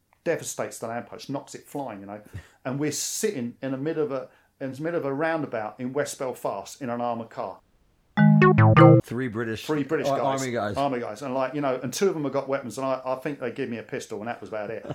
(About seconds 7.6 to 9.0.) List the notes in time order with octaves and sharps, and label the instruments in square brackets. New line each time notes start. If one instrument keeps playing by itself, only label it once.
[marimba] D#3 G#3
[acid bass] F#4
A2
[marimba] B2 E4 C5 [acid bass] D#3